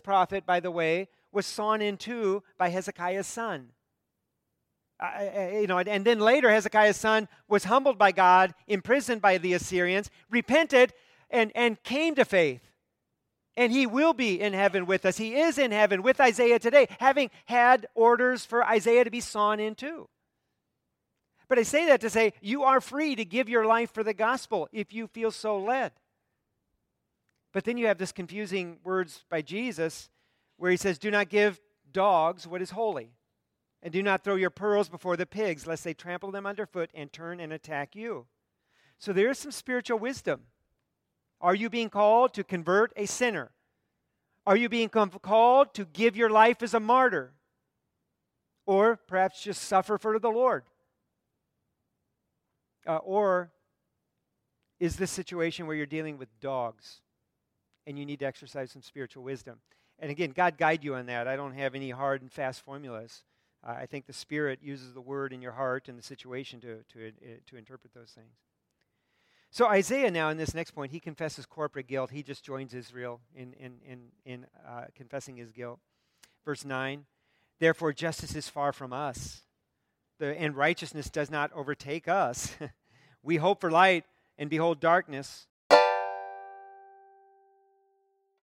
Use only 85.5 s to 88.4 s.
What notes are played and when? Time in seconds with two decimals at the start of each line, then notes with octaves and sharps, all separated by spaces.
85.71 G4 B4 D5 F5 A5